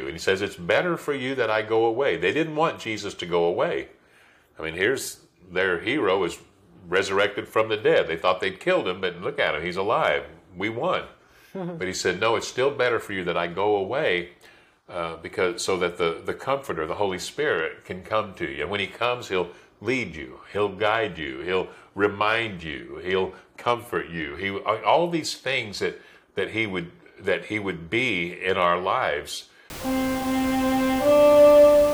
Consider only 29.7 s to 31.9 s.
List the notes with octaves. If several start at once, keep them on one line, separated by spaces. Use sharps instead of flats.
C4
C4
D4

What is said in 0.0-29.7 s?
And he says, It's better for you that I go away. They didn't want Jesus to go away. I mean, here's their hero is resurrected from the dead. They thought they'd killed him, but look at him, he's alive. We won. but he said, No, it's still better for you that I go away uh, because so that the, the comforter, the Holy Spirit, can come to you. And when he comes, he'll lead you, he'll guide you, he'll remind you, he'll comfort you. He all these things that that he would that he would be in our lives